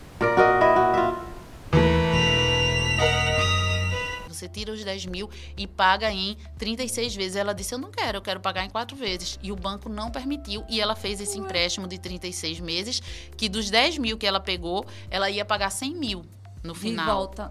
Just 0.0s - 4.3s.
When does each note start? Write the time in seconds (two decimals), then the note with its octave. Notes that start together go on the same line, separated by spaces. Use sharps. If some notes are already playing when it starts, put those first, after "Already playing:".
0.21 A#2 A#4 D5
0.37 F#4 A#4 D#5
0.61 E4 D#5 E5
0.76 F#4
0.94 F4 E5
1.73 D#2 E3 A3 A#4 B4
2.13 E1 B6 F7
2.98 A#4 D#5 F#5
3.38 F#2 D#6
3.91 B4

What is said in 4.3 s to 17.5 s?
Você tira os 10 mil e paga em 36 vezes. Ela disse: Eu não quero, eu quero pagar em quatro vezes. E o banco não permitiu. E ela fez esse empréstimo de 36 meses, que dos 10 mil que ela pegou, ela ia pagar 100 mil no De final volta.